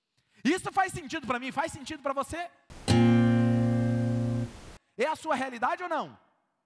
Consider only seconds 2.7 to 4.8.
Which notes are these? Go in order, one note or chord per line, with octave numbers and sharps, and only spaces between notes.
A#2 C4